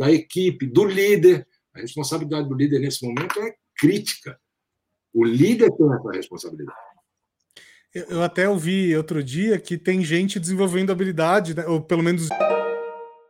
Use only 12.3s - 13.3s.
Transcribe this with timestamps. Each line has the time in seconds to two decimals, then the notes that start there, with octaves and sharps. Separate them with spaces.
12.31 G5
12.40 D#5
12.50 A#4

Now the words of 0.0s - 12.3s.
da equipe, do líder. A responsabilidade do líder nesse momento é crítica. O líder tem essa responsabilidade. Eu até ouvi outro dia que tem gente desenvolvendo habilidade, né, ou pelo menos